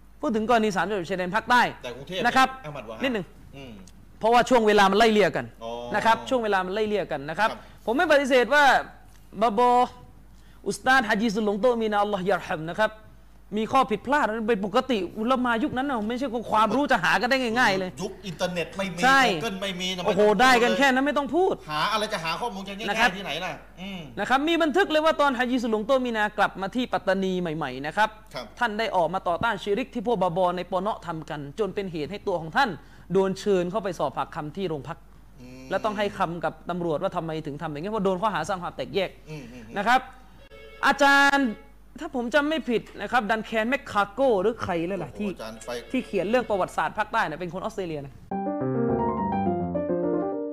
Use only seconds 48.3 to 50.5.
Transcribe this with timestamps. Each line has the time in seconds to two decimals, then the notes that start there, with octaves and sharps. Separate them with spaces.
48.31 G3 G5
48.46 D4
48.61 C3
48.75 A#3
48.88 D2 G5
48.99 A#5
49.03 D2
49.09 C6
49.17 G2 A#5
49.32 G2 G5
49.46 F3 F5
49.60 F2
49.75 D4 D5
49.89 F3 C5
50.03 D4 A#4
50.13 F4
50.18 D4 G4
50.32 D4 A#4